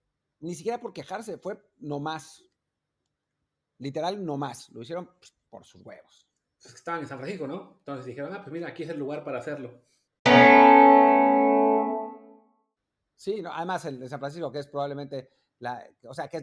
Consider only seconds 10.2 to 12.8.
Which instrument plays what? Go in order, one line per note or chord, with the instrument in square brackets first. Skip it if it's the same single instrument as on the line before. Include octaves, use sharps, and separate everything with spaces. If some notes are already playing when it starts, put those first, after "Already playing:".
[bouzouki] A3 B3 C#4 A#5